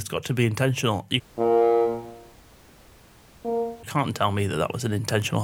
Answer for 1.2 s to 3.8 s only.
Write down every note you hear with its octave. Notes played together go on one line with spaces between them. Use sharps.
A#2
A#3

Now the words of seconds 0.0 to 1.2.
got to be intentional you